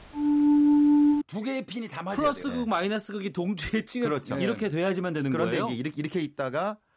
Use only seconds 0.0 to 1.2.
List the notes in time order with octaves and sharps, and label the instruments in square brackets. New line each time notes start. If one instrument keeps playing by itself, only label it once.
[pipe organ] D4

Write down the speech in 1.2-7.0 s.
두 개의 핀이 다 맞아야 플러스 극 마이너스 극이 동시에 찍어 그렇죠. 이렇게 돼야지만 되는 그런데 거예요. 그런데 이렇게 이렇게 있다가